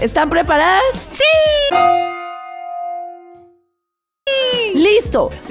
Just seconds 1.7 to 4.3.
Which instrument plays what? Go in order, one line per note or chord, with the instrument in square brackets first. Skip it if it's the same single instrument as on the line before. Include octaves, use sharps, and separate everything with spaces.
[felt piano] F4 F5 F#5 D#6